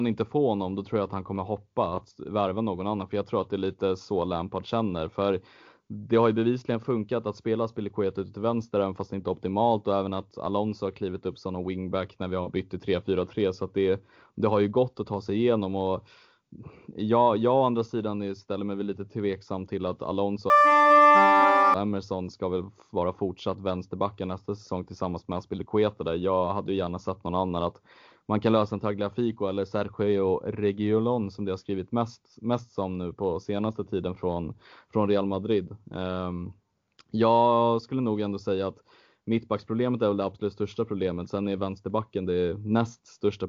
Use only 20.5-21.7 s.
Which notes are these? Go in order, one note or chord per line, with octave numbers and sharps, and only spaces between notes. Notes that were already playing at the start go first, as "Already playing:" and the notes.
Already playing: D5
D4
D4
G3
C#4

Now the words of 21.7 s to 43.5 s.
och Emerson ska väl vara fortsatt vänsterbackar nästa säsong tillsammans med Aspilicueta där. Jag hade gärna sett någon annan att man kan lösa en Tagliafico eller Sergio Reguilon som det har skrivit mest, mest som nu på senaste tiden från, från Real Madrid. Um, jag skulle nog ändå säga att mittbacksproblemet är väl det absolut största problemet. Sen är vänsterbacken det näst största